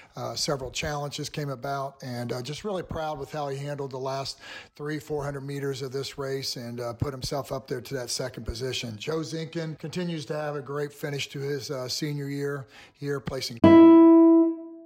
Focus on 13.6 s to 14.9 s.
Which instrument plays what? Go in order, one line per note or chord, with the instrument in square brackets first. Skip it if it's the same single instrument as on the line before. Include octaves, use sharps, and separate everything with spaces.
[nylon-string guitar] E4